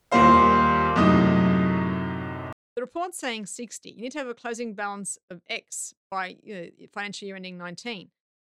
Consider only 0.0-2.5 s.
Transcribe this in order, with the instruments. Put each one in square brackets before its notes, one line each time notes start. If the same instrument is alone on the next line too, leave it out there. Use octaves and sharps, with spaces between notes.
[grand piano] D#2 A#2 G3 A#3 C5 F5
F#2 A2 C3 D#4 D#6